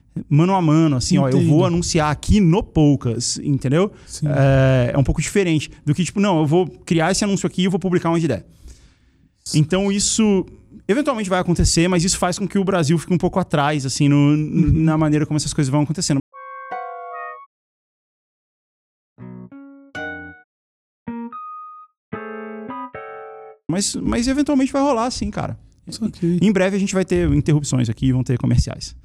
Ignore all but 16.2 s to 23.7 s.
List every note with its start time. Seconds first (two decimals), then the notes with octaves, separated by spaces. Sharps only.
16.33 C5 C#6
16.71 B4 F5 F#5
17.11 D#5
19.18 B1 B2 F#3
19.52 C#4
19.95 F2 D4 F#5 G5
21.08 A#3
21.32 D#6
22.13 A3 G#4 A4 C5 C#5
22.69 C4 C#5 B5 D#6
22.95 A4 C#5 D#5 F#5 G5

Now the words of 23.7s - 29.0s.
Mas, mas eventualmente vai rolar, sim, cara. Saquei. Em breve a gente vai ter interrupções aqui, vão ter comerciais.